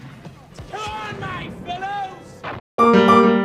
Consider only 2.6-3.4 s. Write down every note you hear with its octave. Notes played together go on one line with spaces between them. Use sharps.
A#3 D6
G3
A#3 D6
G3